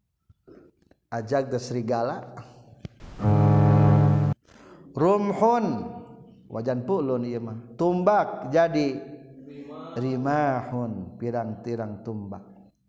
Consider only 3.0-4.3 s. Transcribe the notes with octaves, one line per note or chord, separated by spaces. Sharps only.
G#2 D3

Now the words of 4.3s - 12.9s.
Rumhun. Wajan pu'lun iya mah. Tumbak jadi rimahun. Pirang-tirang tumbak.